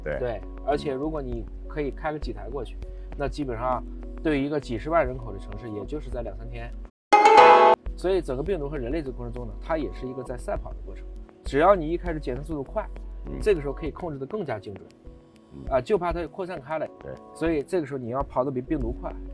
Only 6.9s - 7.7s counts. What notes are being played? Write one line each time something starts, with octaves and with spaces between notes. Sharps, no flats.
G#4
A4
B2 A3 G#4 B4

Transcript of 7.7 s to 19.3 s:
所以整个病毒和人类这个过程中呢，它也是一个在赛跑的过程。只要你一开始检测速度快，嗯这个时候可以控制的更加精准。啊，就怕它扩散开来。对，所以这个时候你要跑得比病毒快。